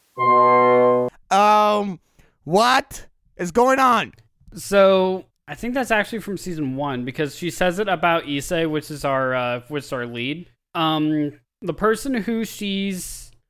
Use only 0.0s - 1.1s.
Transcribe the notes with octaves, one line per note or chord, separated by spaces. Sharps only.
B2 C6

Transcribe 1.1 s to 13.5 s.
Um, what is going on? So I think that's actually from season one because she says it about Issei, which is our uh, which is our lead. Um, the person who she's